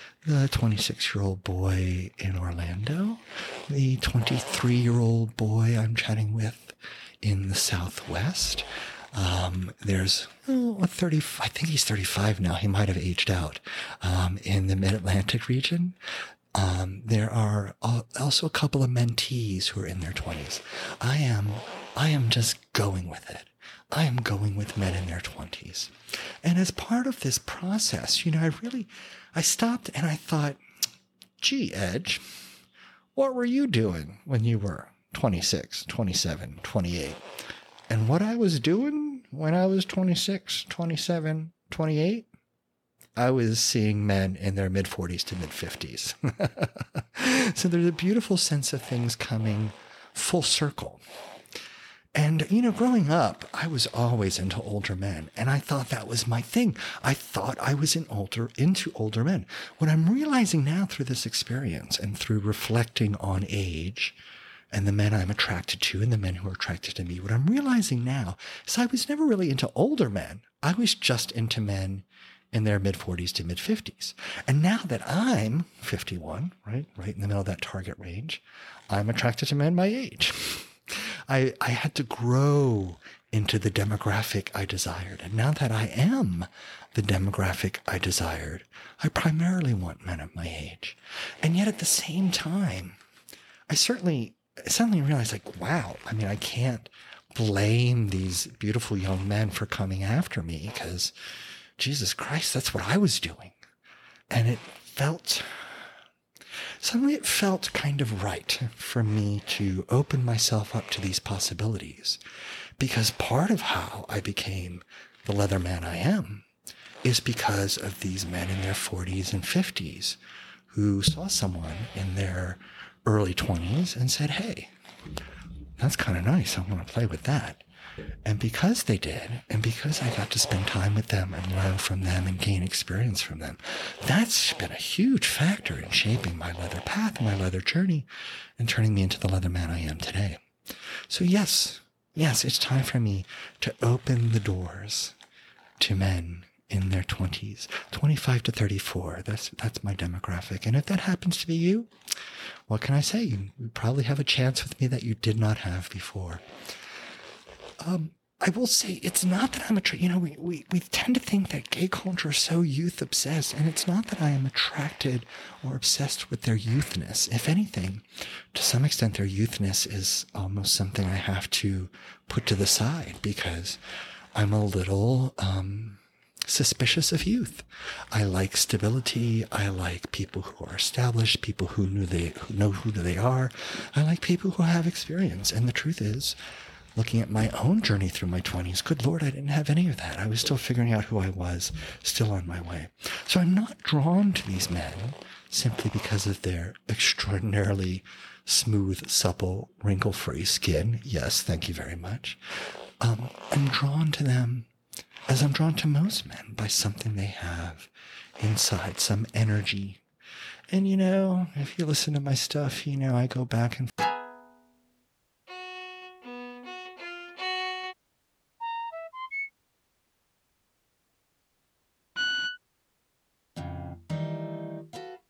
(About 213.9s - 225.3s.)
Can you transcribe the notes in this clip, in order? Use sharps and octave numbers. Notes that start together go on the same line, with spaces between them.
B3 G#4 E5 G#5 A#5
F#4
B3
F#4
F4
F#4
A#5
E5
C6
C#7
F#6
F2 A2 C#3
D#3 E3 G3 A3 D#4
F#4 A4 B4 F5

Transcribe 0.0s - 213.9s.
the 26 year old boy in Orlando, the 23 year old boy I'm chatting with in the Southwest. Um, there's oh, a 30, I think he's 35 now. He might have aged out, um, in the mid Atlantic region. Um, there are also a couple of mentees who are in their 20s. I am, I am just going with it. I am going with men in their 20s. And as part of this process, you know, I really, I stopped and I thought, gee, Edge, what were you doing when you were 26, 27, 28? And what I was doing when I was 26, 27, 28 I was seeing men in their mid 40s to mid 50s. so there's a beautiful sense of things coming full circle. And, you know, growing up, I was always into older men and I thought that was my thing. I thought I was in older, into older men. What I'm realizing now through this experience and through reflecting on age and the men I'm attracted to and the men who are attracted to me, what I'm realizing now is I was never really into older men. I was just into men in their mid 40s to mid 50s. And now that I'm 51, right, right in the middle of that target range, I'm attracted to men my age. I, I had to grow into the demographic I desired. And now that I am the demographic I desired, I primarily want men of my age. And yet at the same time, I certainly, suddenly realized like, wow, I mean, I can't blame these beautiful young men for coming after me because Jesus Christ, that's what I was doing. And it felt, suddenly it felt kind of right for me to open myself up to these possibilities because part of how I became the leather man I am is because of these men in their 40s and 50s who saw someone in their early 20s and said, Hey, that's kind of nice. I want to play with that. And because they did, and because I got to spend time with them and learn from them and gain experience from them, that's been a huge factor in shaping my leather path and my leather journey and turning me into the leather man I am today. So yes, yes, it's time for me to open the doors to men in their 20s, 25 to 34. That's, that's my demographic. And if that happens to be you, what can I say? You probably have a chance with me that you did not have before. Um, I will say it's not that I'm attracted. You know, we, we, we tend to think that gay culture is so youth obsessed, and it's not that I am attracted or obsessed with their youthness. If anything, to some extent, their youthness is almost something I have to put to the side because I'm a little, um, suspicious of youth. I like stability. I like people who are established, people who knew they, who know who they are. I like people who have experience. And the truth is, looking at my own journey through my 20s, good Lord, I didn't have any of that. I was still figuring out who I was, still on my way. So I'm not drawn to these men simply because of their extraordinarily smooth, supple, wrinkle free skin. Yes, thank you very much. Um, I'm drawn to them as I'm drawn to most men by something they have inside, some energy. And you know, if you listen to my stuff, you know, I go back and